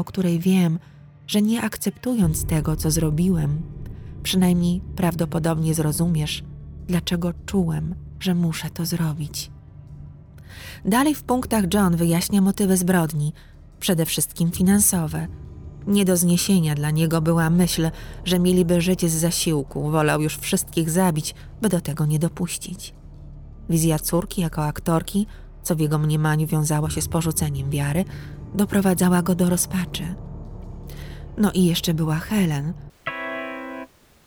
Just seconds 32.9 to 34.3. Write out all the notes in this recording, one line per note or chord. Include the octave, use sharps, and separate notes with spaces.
C4 E4 B4 C#5 E5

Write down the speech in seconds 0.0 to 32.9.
o której wiem, że nie akceptując tego, co zrobiłem, przynajmniej prawdopodobnie zrozumiesz, dlaczego czułem, że muszę to zrobić. Dalej w punktach John wyjaśnia motywy zbrodni, przede wszystkim finansowe. Nie do zniesienia dla niego była myśl, że mieliby żyć z zasiłku, wolał już wszystkich zabić, by do tego nie dopuścić. Wizja córki jako aktorki, co w jego mniemaniu wiązało się z porzuceniem wiary, doprowadzała go do rozpaczy. No i jeszcze była Helen,